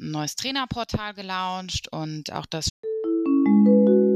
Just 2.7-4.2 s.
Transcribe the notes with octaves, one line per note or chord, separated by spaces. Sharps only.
A4
E4
C#4
G#3
B4
F#4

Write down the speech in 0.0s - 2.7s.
ein neues Trainerportal gelauncht und auch das